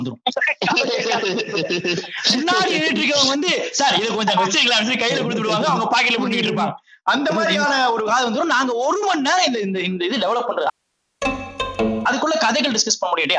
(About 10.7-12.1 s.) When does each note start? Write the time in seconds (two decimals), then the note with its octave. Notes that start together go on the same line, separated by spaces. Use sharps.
11.22 C4 C#5
11.60 C5
11.79 A2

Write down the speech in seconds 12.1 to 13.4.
அதுக்குள்ள கதைகள் டிஸ்கஸ் பண்ண முடியாது.